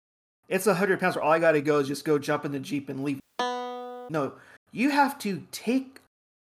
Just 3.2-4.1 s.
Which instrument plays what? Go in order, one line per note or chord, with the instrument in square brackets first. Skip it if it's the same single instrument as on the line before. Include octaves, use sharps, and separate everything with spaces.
[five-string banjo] B3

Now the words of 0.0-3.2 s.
It's a hundred pounds where all I gotta go is just go jump in the Jeep and leave.